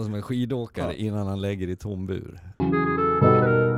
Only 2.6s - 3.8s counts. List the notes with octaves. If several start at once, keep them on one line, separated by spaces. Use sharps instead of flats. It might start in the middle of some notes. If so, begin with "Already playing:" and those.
Already playing: E2 C#3 F#3
G#4
G#4
A4
B2 G3 B3 D#4 F#4 A4
B4
A#4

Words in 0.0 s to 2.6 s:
som en skidåkare innan han lägger i tom bur.